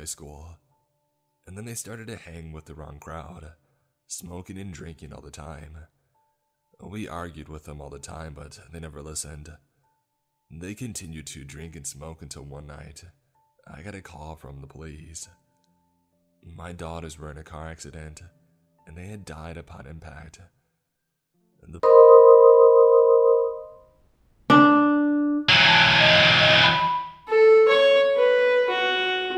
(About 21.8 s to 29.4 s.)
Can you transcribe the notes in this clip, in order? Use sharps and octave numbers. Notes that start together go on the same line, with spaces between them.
A#4 C5 D#5 B5 C6 D#6
D4
E3 F#3
A5
D#5
D#5
B5
A4
C#5
B4
F#4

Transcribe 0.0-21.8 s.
school, and then they started to hang with the wrong crowd, smoking and drinking all the time. We argued with them all the time, but they never listened. They continued to drink and smoke until one night. I got a call from the police. My daughters were in a car accident, and they had died upon impact. The